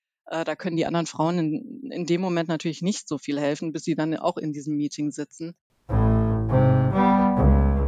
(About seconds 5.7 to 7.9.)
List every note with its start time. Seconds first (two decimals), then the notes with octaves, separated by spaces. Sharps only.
5.89 A1 A2
6.49 G#2 C3
6.93 G3 B3
7.36 C#2